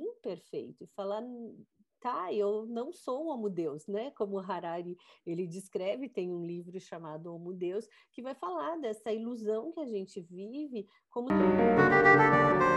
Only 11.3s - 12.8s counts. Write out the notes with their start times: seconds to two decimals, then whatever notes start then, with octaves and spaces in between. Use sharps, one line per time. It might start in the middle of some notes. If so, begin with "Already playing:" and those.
Already playing: G2 D#4
11.40 F#3
11.58 A#3
11.77 D3 F#4
11.91 G4
11.95 A#3
12.04 G4
12.13 D3
12.19 A4
12.32 D#2 D5
12.50 F#3
12.60 C5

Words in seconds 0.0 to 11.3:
imperfeito e falar tá, eu não sou um homo deus, né? Como Harari ele descreve, tem um livro chamado Homo Deus que vai falar dessa ilusão que a gente vive como